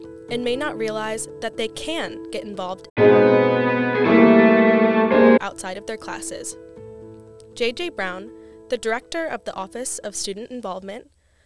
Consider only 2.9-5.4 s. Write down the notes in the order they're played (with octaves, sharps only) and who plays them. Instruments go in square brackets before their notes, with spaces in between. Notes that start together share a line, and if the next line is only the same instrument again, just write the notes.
[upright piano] B2 G#3 C4 D#4 [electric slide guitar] B3 B4
[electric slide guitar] G#4
[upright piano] E3 G3 A#3 [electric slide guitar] A3 A4
[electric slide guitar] G#3 G#4 [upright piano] A#3 D4 G4 C5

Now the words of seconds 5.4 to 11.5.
outside of their classes. J.J. Brown, the director of the Office of Student Involvement,